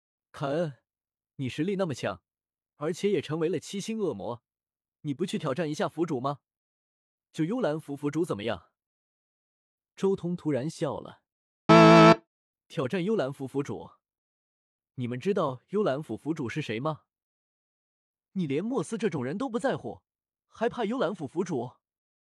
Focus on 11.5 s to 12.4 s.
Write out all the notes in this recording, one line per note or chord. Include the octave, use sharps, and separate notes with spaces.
E3 A3 E4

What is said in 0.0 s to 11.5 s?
：“凯恩，你实力那么强，而且也成为了七星恶魔，你不去挑战一下府主吗？就幽兰府府主怎么样？”周通突然笑了